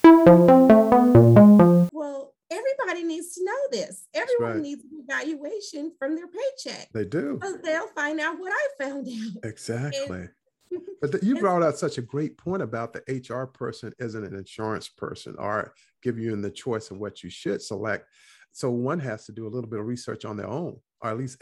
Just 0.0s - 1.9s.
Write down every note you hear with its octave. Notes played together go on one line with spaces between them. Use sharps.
E4
F3
C4
A3
B3
A#2
G#3
F3